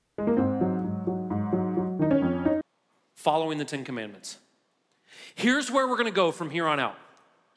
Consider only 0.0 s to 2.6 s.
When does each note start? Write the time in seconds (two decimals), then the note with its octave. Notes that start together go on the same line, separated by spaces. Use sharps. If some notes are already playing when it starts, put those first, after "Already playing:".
0.18 G#3
0.27 A#3
0.37 G#2 C4
0.61 F#3
0.84 G#2
1.07 F#3
1.30 G#2
1.53 F#3
1.77 F#3
1.99 D#3 D#4
2.11 C#4
2.22 F2
2.45 D#4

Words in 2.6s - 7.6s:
following the Ten Commandments. Here's where we're gonna go from here on out.